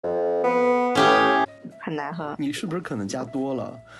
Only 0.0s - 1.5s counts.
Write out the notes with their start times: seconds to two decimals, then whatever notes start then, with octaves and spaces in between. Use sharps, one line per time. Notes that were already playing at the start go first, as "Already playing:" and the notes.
0.03 F2
0.44 B3
0.95 A2 C#4 G4 G#4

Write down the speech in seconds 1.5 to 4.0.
很难喝。你是不是可能加多了？